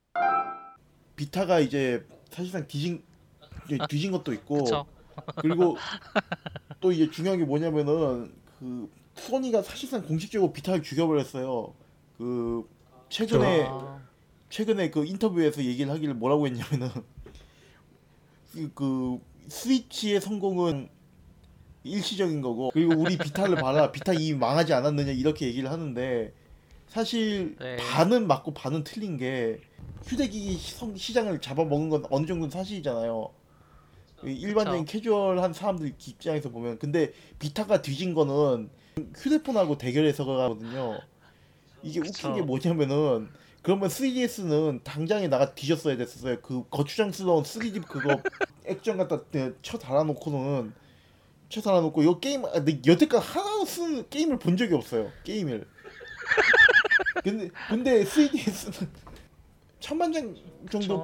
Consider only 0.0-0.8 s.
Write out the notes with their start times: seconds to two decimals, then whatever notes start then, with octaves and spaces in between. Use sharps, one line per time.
0.16 F5
0.22 G5
0.29 E6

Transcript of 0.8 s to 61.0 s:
비타가 이제 사실상 뒤진 뒤진 것도 있고. 그리고 또 이제 중요한 게 뭐냐면은 그 소니가 사실상 공식적으로 비타를 죽여버렸어요. 그 최근에 아, 최근에 그 인터뷰에서 얘기를 하기를 뭐라고 했냐면은 그, 그 스위치의 성공은 일시적인 거고 그리고 우리 비타를 봐라 비타 이미 망하지 않았느냐 이렇게 얘기를 하는데 사실 네. 반은 맞고 반은 틀린 게 휴대기기 시- 시장을 잡아먹은 건 어느 정도는 사실이잖아요. 일반적인 캐주얼한 사람들 입장에서 보면 근데 비타가 뒤진 거는 휴대폰하고 대결해서거든요. 이게 그쵸. 웃긴 게 뭐냐면은 그러면 3DS는 당장에 나가 뒤졌어야 됐었어요. 그 거추장스러운 3D 그거 액정 갖다 네, 쳐 달아놓고는 쳐 달아놓고 이 게임 아, 여태까지 하나도 쓴 게임을 본 적이 없어요. 게임을. 근데 근데 3DS는 천만 장 정도 그쵸.